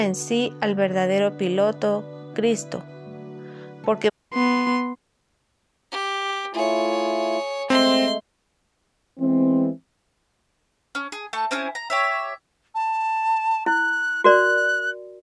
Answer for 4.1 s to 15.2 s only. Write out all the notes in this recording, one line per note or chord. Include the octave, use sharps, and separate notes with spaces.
B3 C6
G4
A3 E4 F4 G#4 C#5
G#3 A3 C4 C6
E3 G#3 B3 C4
C#4
G#4
A3 A5 C#6
C4 C#4 E4 G#4
A#5
G4 C#5 E5
A5
E4 F#6
F#4 A#4 D5 F#6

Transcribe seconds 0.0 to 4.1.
en sí al verdadero piloto, Cristo, porque